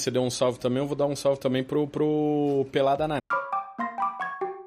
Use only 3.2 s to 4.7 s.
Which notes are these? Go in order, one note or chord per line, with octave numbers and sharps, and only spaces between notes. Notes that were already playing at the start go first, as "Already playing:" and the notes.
C#5 B5 C#6 D6 F6
G5 D6
A#3 F5 C6 A#6
G5 B5 D6
F#5 C#6 G#6
F#4 G4 G5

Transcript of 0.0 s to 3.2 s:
Você deu um salve também, eu vou dar um salve também pro, pro Pelada na